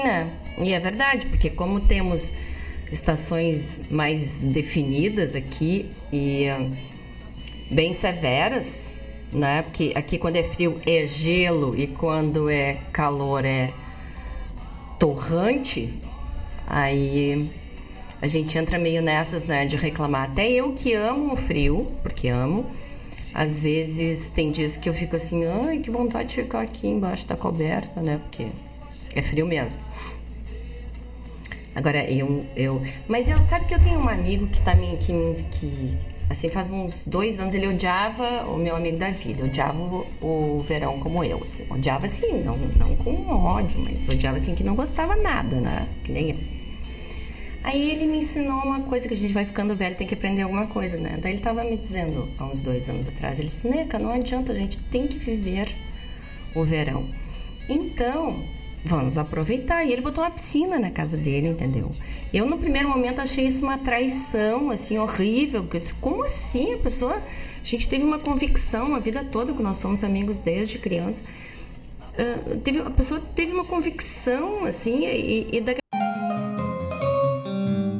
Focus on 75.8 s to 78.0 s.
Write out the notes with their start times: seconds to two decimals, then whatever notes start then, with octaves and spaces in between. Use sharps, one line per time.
75.93 G#3 G5
76.00 F5
76.15 G#3
76.30 D#5
76.36 C3
76.58 F2 C5
76.80 F2
76.91 D#5
77.02 C3 C#5
77.24 C3
77.45 G3
77.67 G#2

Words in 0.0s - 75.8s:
né? E é verdade, porque como temos estações mais definidas aqui e ah, bem severas, né? Porque aqui quando é frio é gelo e quando é calor é torrante, aí a gente entra meio nessas, né, de reclamar. Até eu que amo o frio, porque amo, às vezes tem dias que eu fico assim, ai, que vontade de ficar aqui embaixo da coberta, né? Porque é frio mesmo. Agora eu, eu, mas eu sabe que eu tenho um amigo que tá me que, que assim faz uns dois anos ele odiava o meu amigo Davi, ele odiava o, verão como eu, assim, odiava assim, não, não com ódio, mas odiava assim que não gostava nada, né? Que nem eu. Aí ele me ensinou uma coisa que a gente vai ficando velho, tem que aprender alguma coisa, né? Daí ele tava me dizendo há uns dois anos atrás, ele disse, Neca, não adianta, a gente tem que viver o verão. Então, vamos aproveitar. E ele botou uma piscina na casa dele, entendeu? Eu, no primeiro momento, achei isso uma traição, assim, horrível. Como assim? A pessoa. A gente teve uma convicção a vida toda, que nós somos amigos desde criança. Uh, teve, a pessoa teve uma convicção, assim, e, e daqui